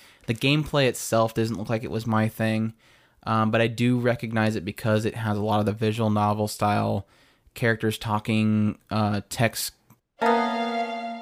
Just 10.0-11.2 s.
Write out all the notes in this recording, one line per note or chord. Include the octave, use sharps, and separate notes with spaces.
A#3 B3 C#4 E5 F5 A5 A#5